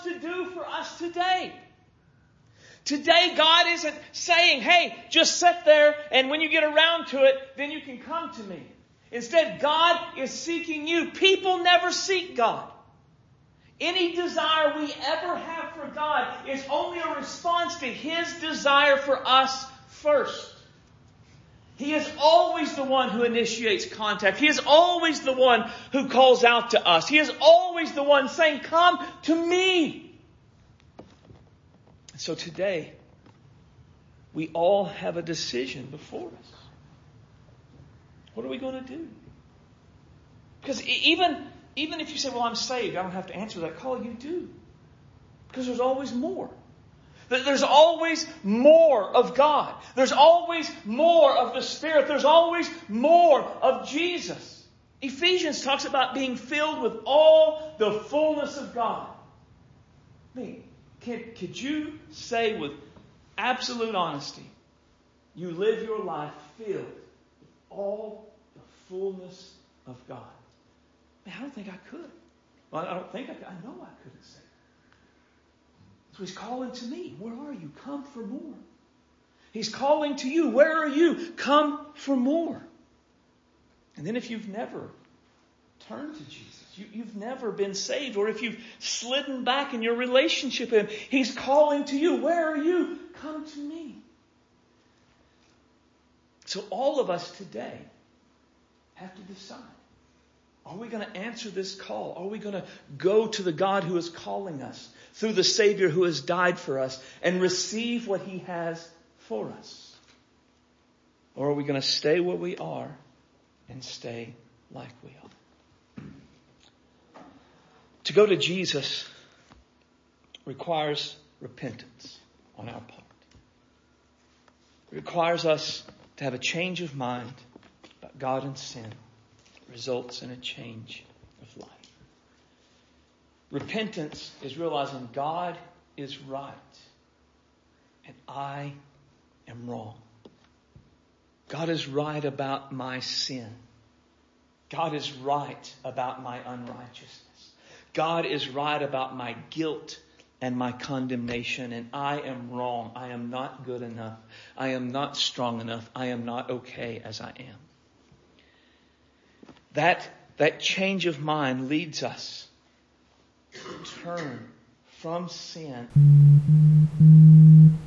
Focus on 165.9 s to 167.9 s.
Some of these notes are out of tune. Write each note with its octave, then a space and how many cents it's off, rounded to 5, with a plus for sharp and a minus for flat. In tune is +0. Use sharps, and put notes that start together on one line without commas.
D3 -30
D#3 -30
D#3 +15